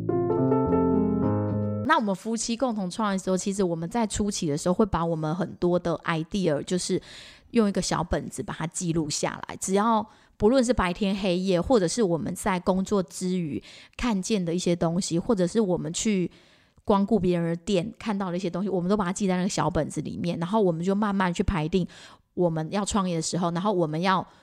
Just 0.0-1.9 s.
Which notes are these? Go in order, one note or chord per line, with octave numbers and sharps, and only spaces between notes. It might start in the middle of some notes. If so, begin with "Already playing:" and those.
Already playing: A1
C3 F4
A4
C3
A4
F1
A4
G#3
G#2
G#2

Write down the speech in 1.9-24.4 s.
那我们夫妻共同创业的时候，其实我们在初期的时候会把我们很多的 idea，就是 用一个小本子把它记录下来。只要不论是白天黑夜，或者是我们在工作之余看见的一些东西，或者是我们去光顾别人的店看到的一些东西，我们都把它记在那个小本子里面，然后我们就慢慢去排定。我们要创业的时候，然后我们要